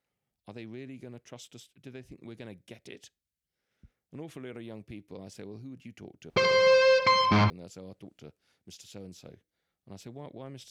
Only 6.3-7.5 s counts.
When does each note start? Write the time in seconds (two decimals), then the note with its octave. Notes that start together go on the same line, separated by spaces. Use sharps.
6.37 C5
7.07 C6
7.32 G#2